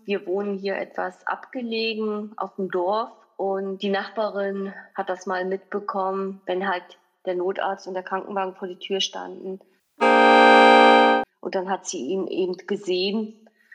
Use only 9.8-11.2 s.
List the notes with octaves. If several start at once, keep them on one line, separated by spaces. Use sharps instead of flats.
A#3 D4 G#4 C5 G5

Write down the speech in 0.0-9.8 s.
Wir wohnen hier etwas abgelegen auf dem Dorf und die Nachbarin hat das mal mitbekommen, wenn halt der Notarzt und der Krankenwagen vor die Tür standen